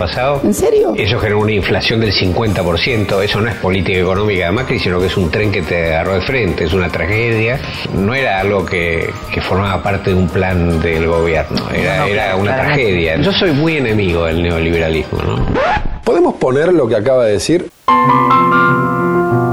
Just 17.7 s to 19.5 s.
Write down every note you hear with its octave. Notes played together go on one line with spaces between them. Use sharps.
B3 A5 C6
C3
B5 D6
F4
F3 C6 E6
B3 D6 F6
C3
F4
F3
F4
B2